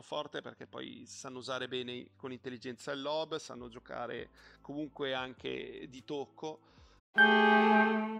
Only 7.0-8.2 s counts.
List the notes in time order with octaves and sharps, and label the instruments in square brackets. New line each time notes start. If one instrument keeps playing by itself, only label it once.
[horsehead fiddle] A3 [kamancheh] G4 G#4 [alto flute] G#5 [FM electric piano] G6